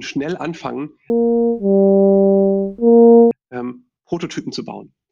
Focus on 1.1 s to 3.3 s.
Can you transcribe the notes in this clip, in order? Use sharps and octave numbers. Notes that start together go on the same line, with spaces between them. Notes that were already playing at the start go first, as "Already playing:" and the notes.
Already playing: A#3
G3
A#3